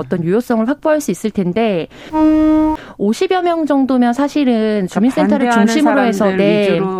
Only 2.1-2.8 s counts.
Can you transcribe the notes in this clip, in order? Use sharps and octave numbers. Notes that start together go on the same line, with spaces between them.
D#4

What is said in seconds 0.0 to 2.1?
어떤 유효성을 확보할 수 있을 텐데